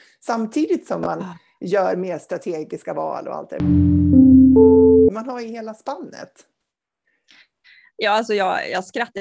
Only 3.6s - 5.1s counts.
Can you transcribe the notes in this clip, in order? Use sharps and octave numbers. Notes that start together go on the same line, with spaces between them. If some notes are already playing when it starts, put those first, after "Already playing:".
Already playing: C3 F3 D4
F2
C4
A4